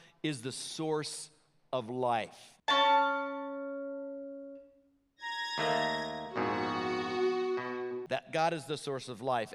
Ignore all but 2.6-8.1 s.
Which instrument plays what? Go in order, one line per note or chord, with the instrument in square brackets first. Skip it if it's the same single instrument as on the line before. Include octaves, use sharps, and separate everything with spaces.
[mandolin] C#4 A5
[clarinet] A#5 [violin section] G#6 A#6
[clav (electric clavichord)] D#2 A3 A#3
[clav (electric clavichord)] A#1 F2 G#2 [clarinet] B3 [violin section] F#4
[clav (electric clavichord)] B2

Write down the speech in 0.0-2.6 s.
is the source of life.